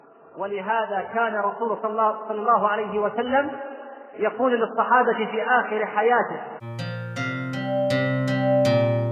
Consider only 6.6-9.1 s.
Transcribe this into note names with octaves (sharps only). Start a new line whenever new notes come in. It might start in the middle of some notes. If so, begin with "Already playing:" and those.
Already playing: A#2
F3
C3 F5
G3
C3
G3
A#2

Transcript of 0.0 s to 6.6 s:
ولهذا كان رسول صلى الله عليه وسلم يقول للصحابة في آخر حياته